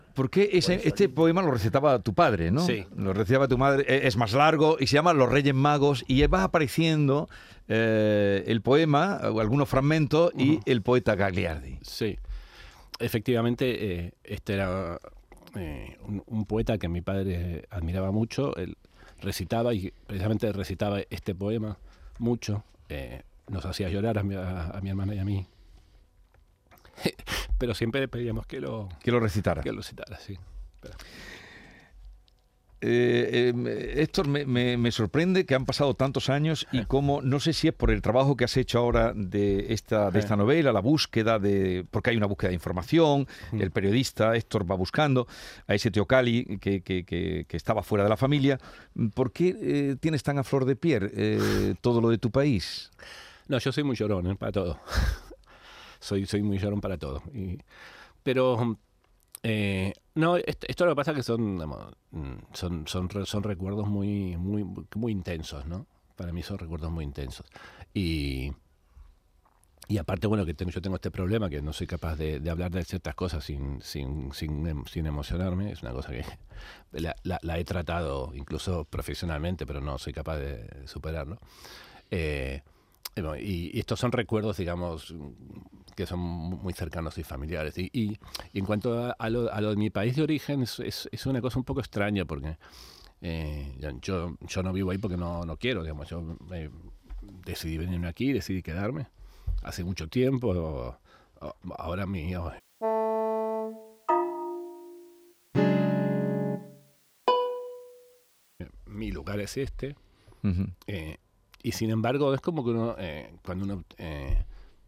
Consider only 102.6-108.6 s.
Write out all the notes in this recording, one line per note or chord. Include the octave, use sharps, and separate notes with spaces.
A3
D4 F4 D#5 F5 A#5 D#6
C#3 F#3 G#3 D4 G#4
B4